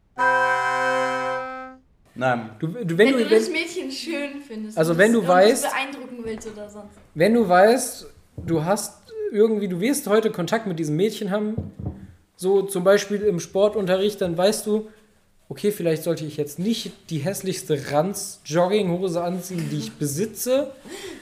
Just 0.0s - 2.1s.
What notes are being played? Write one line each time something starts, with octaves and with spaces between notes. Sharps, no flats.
C3 C4 C5 F#5 B5 G6